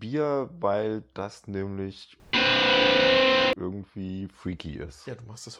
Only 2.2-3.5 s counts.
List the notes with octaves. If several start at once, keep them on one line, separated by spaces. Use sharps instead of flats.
C4 B4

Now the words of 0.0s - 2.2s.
Bier, weil das nämlich